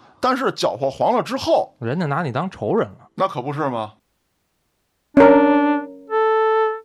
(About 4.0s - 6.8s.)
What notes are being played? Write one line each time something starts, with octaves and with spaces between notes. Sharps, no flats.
C#4 D4 A#4
A4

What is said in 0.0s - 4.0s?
但是搅和黄了之后，人家拿你当仇人了那可不是吗？